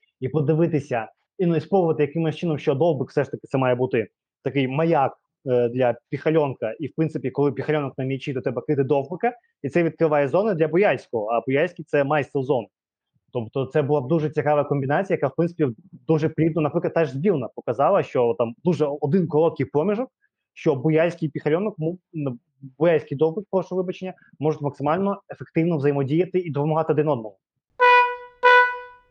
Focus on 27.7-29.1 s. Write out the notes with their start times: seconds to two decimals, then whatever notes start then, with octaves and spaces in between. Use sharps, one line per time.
27.81 B4
28.44 B4